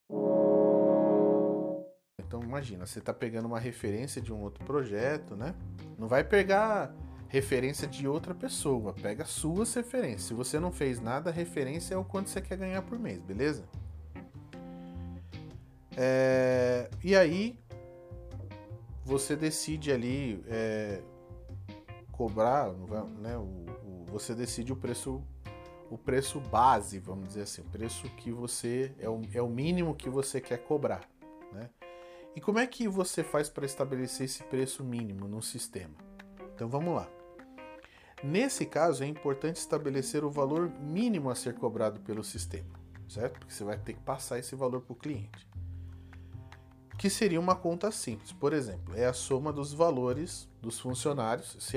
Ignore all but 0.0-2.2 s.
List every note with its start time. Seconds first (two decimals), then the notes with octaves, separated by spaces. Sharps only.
0.11 C#3 F3 F#3 G#3 D#4 C#5